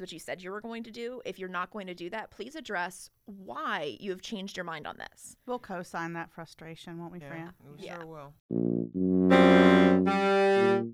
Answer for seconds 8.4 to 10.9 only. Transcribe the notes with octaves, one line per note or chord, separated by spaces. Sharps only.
A#1
F#2
F3 G3 C4
G3
A#2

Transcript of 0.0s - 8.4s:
what you said you were going to do. If you're not going to do that, please address why you have changed your mind on this. We'll co sign that frustration, won't we, Yeah, Fran? we Yeah. sure will.